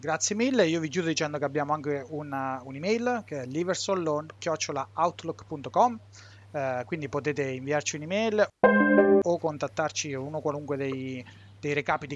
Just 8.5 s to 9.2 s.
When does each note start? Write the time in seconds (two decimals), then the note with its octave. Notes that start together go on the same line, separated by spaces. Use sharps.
8.63 G#3 C5
8.80 D4
8.98 G4 D5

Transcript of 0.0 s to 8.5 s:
grazie mille. Io vi chiudo dicendo che abbiamo anche una, un'email che è liversollon.outlook.com eh, quindi potete inviarci un'email